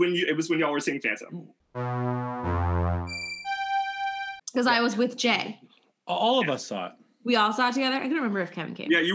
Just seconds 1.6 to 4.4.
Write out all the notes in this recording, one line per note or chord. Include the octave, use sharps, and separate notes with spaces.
B2
F2
D7
G5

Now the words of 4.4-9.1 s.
because I was with Jay. all of us saw it. We all saw it together. I couldn't remember if Kevin came. Yeah, you